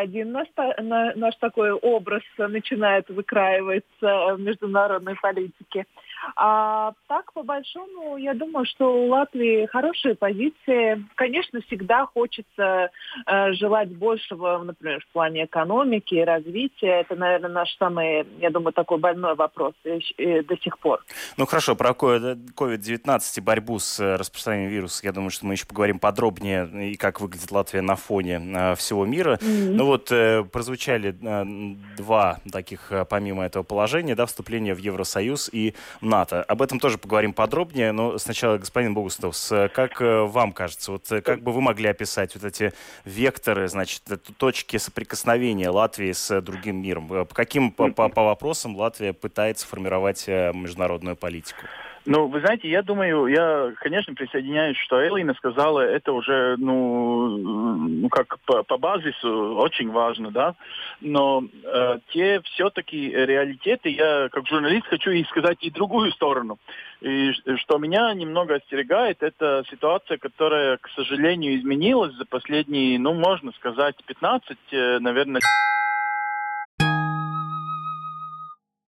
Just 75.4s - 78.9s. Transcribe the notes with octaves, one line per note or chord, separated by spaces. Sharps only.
G#5 E6 F#6 G6 B6 C7
D#3 G#5 D#6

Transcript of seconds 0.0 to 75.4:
один наш, на, наш такой образ начинает выкраиваться в международной политике. А так, по большому, я думаю, что у Латвии хорошие позиции. Конечно, всегда хочется э, желать большего, например, в плане экономики и развития. Это, наверное, наш самый, я думаю, такой больной вопрос и, и до сих пор. Ну хорошо, про COVID-19 и борьбу с э, распространением вируса, я думаю, что мы еще поговорим подробнее и как выглядит Латвия на фоне э, всего мира. Mm-hmm. Ну вот э, прозвучали э, два таких, э, помимо этого положения, да, вступление в Евросоюз и НАТО. Об этом тоже поговорим подробнее, но сначала, господин Богустов, как э, вам кажется, вот э, как бы вы могли описать вот эти векторы, значит, точки соприкосновения Латвии с другим миром? По каким по, по, по вопросам Латвия пытается формировать международную политику? Ну, вы знаете, я думаю, я, конечно, присоединяюсь, что Элина сказала, это уже, ну, ну как по, по базису очень важно, да, но э, те все-таки реалитеты, я как журналист хочу и сказать и другую сторону. И что меня немного остерегает, это ситуация, которая, к сожалению, изменилась за последние, ну, можно сказать, 15, э, наверное,